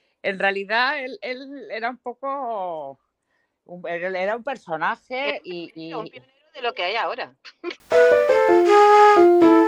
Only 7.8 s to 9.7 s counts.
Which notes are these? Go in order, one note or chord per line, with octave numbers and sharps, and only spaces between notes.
B4 E5
D5
A4 C5
F4
G#4
F4
E4 A4